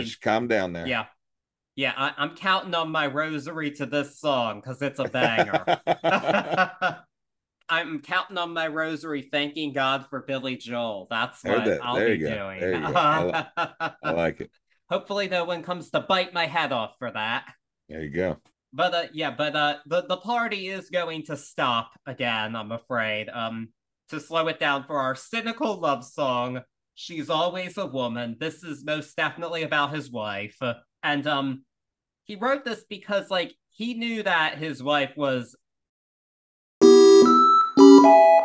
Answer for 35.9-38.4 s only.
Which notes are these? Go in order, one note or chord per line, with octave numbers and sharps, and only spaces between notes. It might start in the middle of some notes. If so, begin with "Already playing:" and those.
B3 E4 G4
E6
C#4 G4 B5
E5 G#5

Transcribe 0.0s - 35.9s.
I mean, Calm down there. Yeah. Yeah, I, am counting on my rosary to this song because it's a banger. I'm counting on my rosary, thanking God for Billy Joel. That's what that. I'll there be doing. I, I, like it. Hopefully, no one comes to bite my head off for that. There you go. But uh, yeah, but uh, the the party is going to stop again. I'm afraid. Um, to slow it down for our cynical love song, She's always a woman. This is most definitely about his wife. And um he wrote this because like he knew that his wife was